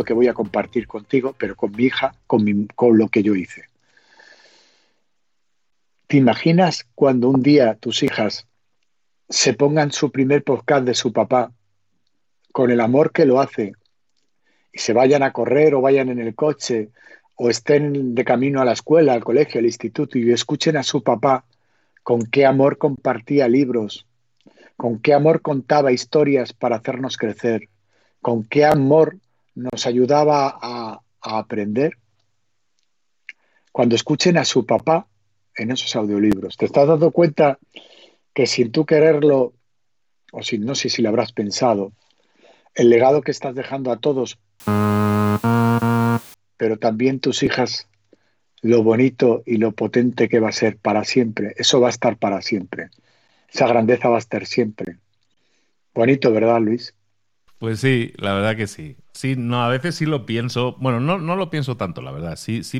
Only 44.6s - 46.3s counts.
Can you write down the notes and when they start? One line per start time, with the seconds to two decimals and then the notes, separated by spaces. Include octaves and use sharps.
44.67 G#2
45.44 A#2
45.82 A#2